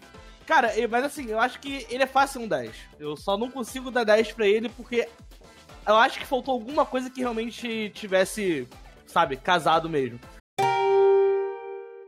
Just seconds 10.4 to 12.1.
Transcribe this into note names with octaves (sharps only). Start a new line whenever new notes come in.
G4 A#4